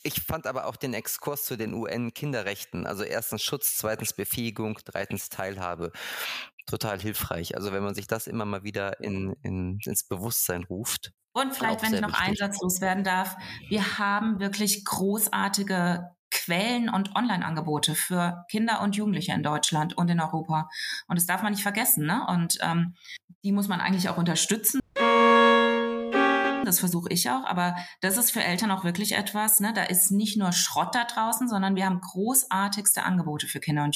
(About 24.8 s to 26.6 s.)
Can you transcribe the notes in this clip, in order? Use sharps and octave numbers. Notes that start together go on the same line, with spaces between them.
A#3 C#5
C#4 G4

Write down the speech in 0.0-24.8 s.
Ich fand aber auch den Exkurs zu den UN-Kinderrechten, also erstens Schutz, zweitens Befähigung, drittens Teilhabe, total hilfreich. Also wenn man sich das immer mal wieder in, in, ins Bewusstsein ruft. Und vielleicht, wenn ich noch einsatzlos werden darf, wir haben wirklich großartige Quellen und Online-Angebote für Kinder und Jugendliche in Deutschland und in Europa. Und das darf man nicht vergessen. Ne? Und ähm, die muss man eigentlich auch unterstützen.